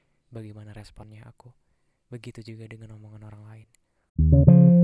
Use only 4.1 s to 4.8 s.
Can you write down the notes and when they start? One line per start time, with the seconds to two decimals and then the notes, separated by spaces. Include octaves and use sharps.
4.19 D#2
4.32 C#3
4.47 C#3 F3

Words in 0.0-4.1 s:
bagaimana responnya aku begitu juga dengan omongan orang lain